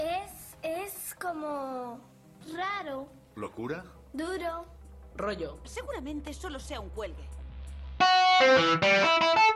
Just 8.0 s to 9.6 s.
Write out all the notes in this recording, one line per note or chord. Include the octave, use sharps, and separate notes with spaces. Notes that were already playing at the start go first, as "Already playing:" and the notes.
F#4
C4
E3
G3
E4
E4
A4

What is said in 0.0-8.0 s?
Es, es como raro, ¿Locura? duro. Rollo. Seguramente solo sea un cuelgue.